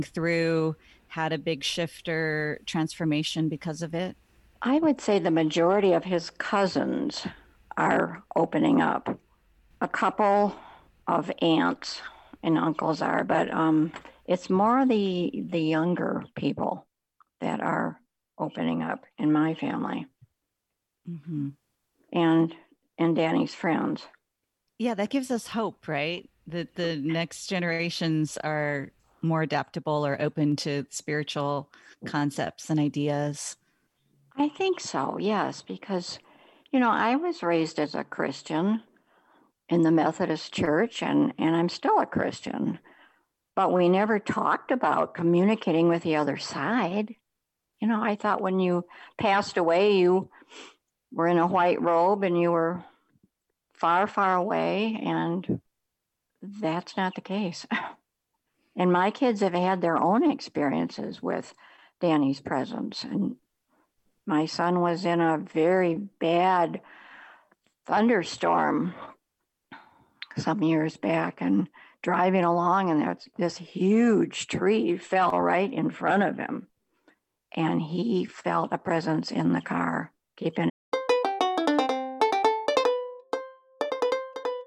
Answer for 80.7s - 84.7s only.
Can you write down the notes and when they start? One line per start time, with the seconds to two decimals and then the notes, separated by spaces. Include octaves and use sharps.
80.93 C5
81.09 B4
81.25 G4
81.41 F#4
81.58 E4
81.67 D4
81.79 C4
81.89 C4
82.21 A4
82.32 G4
82.44 A4
82.68 D5
82.77 C5
82.85 B4
83.33 C5
83.81 D5
83.92 C5
84.02 B4
84.12 C5
84.36 C5
84.45 B4